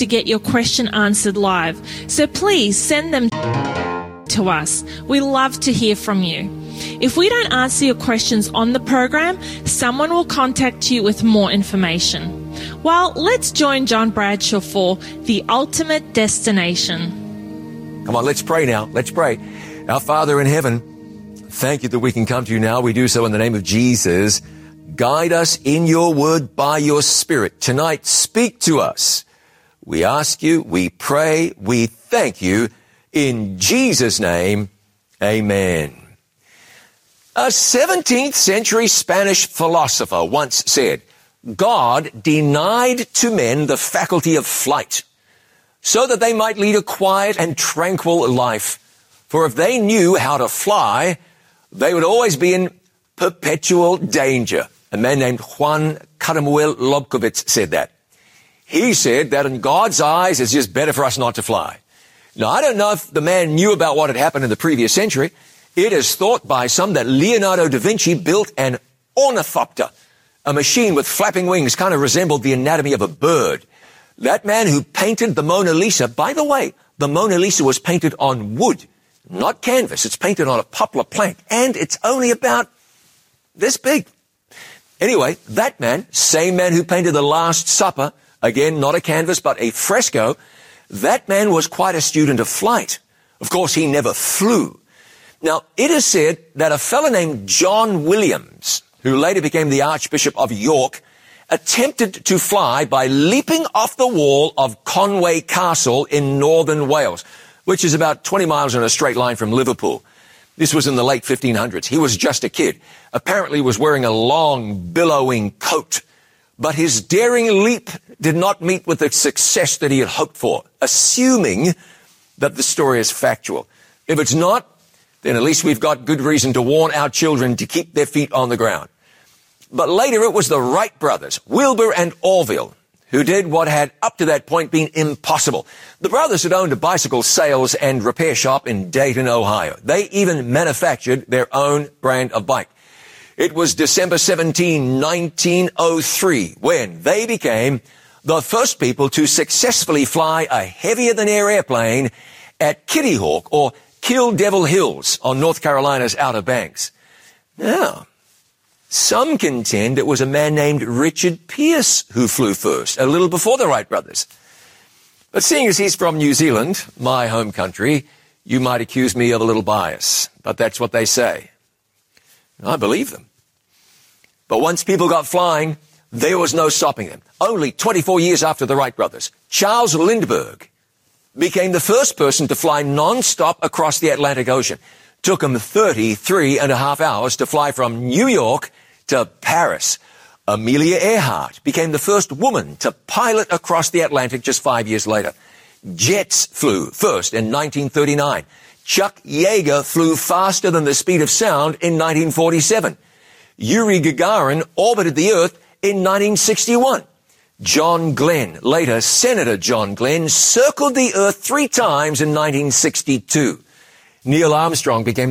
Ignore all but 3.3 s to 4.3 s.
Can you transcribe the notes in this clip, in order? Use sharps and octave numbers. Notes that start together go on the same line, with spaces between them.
D#3
A#2
C#3
F3
F2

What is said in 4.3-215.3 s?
to us. We love to hear from you. If we don't answer your questions on the program, someone will contact you with more information. Well, let's join John Bradshaw for the ultimate destination. Come on, let's pray now. Let's pray. Our Father in heaven, thank you that we can come to you now. We do so in the name of Jesus. Guide us in your word by your spirit. Tonight, speak to us. We ask you, we pray, we thank you. In Jesus' name, amen. A 17th century Spanish philosopher once said, God denied to men the faculty of flight so that they might lead a quiet and tranquil life. For if they knew how to fly, they would always be in perpetual danger. A man named Juan Caramuel Lobkowitz said that. He said that in God's eyes, it's just better for us not to fly. Now, I don't know if the man knew about what had happened in the previous century. It is thought by some that Leonardo da Vinci built an ornithopter, a machine with flapping wings, kind of resembled the anatomy of a bird. That man who painted the Mona Lisa, by the way, the Mona Lisa was painted on wood, not canvas. It's painted on a poplar plank, and it's only about this big. Anyway, that man, same man who painted the Last Supper, again, not a canvas, but a fresco, that man was quite a student of flight. Of course, he never flew. Now, it is said that a fellow named John Williams, who later became the Archbishop of York, attempted to fly by leaping off the wall of Conway Castle in northern Wales, which is about 20 miles in a straight line from Liverpool. This was in the late 1500s. He was just a kid. Apparently was wearing a long, billowing coat. But his daring leap did not meet with the success that he had hoped for, assuming that the story is factual. If it's not, then at least we've got good reason to warn our children to keep their feet on the ground. But later it was the Wright brothers, Wilbur and Orville, who did what had up to that point been impossible. The brothers had owned a bicycle sales and repair shop in Dayton, Ohio. They even manufactured their own brand of bike. It was December 17, 1903, when they became the first people to successfully fly a heavier than air airplane at Kitty Hawk or Kill Devil Hills on North Carolina's Outer Banks. Now, some contend it was a man named Richard Pearse who flew first, a little before the Wright brothers. But seeing as he's from New Zealand, my home country, you might accuse me of a little bias, but that's what they say. I believe them. But once people got flying, there was no stopping them. Only 24 years after the Wright brothers, Charles Lindbergh became the first person to fly non-stop across the Atlantic Ocean. Took him 33 and a half hours to fly from New York to Paris. Amelia Earhart became the first woman to pilot across the Atlantic just five years later. Jets flew first in 1939. Chuck Yeager flew faster than the speed of sound in 1947. Yuri Gagarin orbited the Earth in 1961. John Glenn, later Senator John Glenn, circled the Earth three times in 1962. Neil Armstrong became